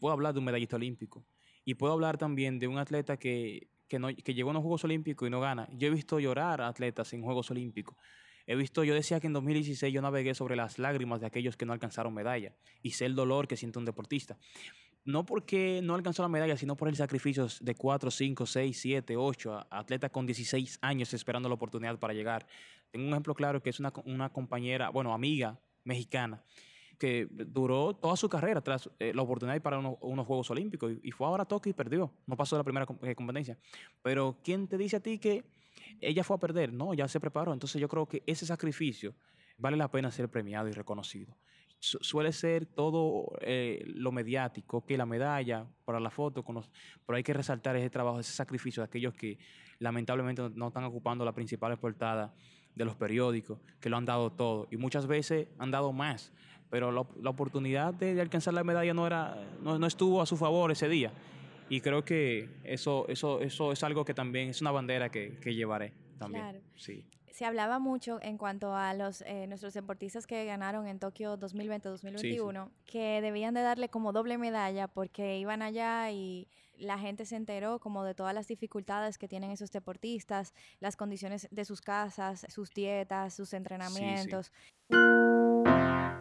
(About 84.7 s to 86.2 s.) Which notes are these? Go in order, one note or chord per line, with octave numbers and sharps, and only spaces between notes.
A#3 F4 F#6
F2 C3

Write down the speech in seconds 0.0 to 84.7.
Puedo hablar de un medallista olímpico y puedo hablar también de un atleta que, que, no, que llegó a los Juegos Olímpicos y no gana. Yo he visto llorar a atletas en Juegos Olímpicos He visto, yo decía que en 2016 yo navegué sobre las lágrimas de aquellos que no alcanzaron medalla y sé el dolor que siente un deportista. no porque no alcanzó la medalla, sino por el sacrificio de 4, 5, 6, 7, 8 atletas con 16 años esperando la oportunidad para llegar. Tengo un ejemplo claro que es una, una compañera, bueno, amiga mexicana, que duró toda su carrera tras eh, la oportunidad para unos Juegos Olímpicos y, fue ahora a Tokio y perdió. No pasó la primera eh, competencia. Pero ¿quién te dice a ti que ella fue a perder? No, ya se preparó. Entonces yo creo que ese sacrificio vale la pena ser premiado y reconocido suele ser todo eh, lo mediático, que la medalla para la foto, pero hay que resaltar ese trabajo, ese sacrificio de aquellos que lamentablemente no están ocupando las principales portadas de los periódicos, que lo han dado todo y muchas veces han dado más, pero la, oportunidad de, alcanzar la medalla no, era, no, estuvo a su favor ese día. Y creo que eso, eso, eso es algo que también es una bandera que, que llevaré también. Claro. Sí se hablaba mucho en cuanto a los eh, nuestros deportistas que ganaron en Tokio 2020-2021, que debían de darle como doble medalla porque iban allá y la gente se enteró como de todas las dificultades que tienen esos deportistas, las condiciones de sus casas, sus dietas, sus entrenamientos.